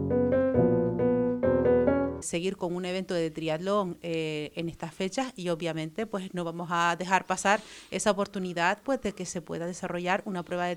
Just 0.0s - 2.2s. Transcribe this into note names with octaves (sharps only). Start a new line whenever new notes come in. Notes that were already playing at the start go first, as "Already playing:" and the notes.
Already playing: F#1 F#2 C#3
B3
C4
B1 A#2 F3 B3
B3
E2 B2 F#3 C4
B3
C#4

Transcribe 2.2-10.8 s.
seguir con un evento de triatlón eh, en estas fechas y obviamente pues no vamos a dejar pasar esa oportunidad pues de que se pueda desarrollar una prueba de